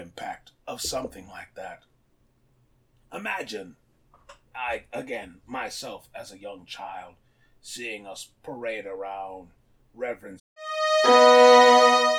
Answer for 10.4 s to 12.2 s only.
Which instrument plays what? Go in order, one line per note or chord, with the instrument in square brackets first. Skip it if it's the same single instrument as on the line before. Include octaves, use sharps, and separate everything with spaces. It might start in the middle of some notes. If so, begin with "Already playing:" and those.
[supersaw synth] D#5
[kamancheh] B3